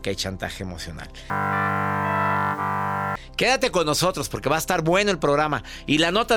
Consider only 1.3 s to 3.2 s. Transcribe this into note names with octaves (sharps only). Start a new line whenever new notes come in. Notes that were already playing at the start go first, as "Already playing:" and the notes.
Already playing: G2 D3 G3
D5
E5
G2 D3 G3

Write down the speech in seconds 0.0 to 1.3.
que hay chantaje emocional.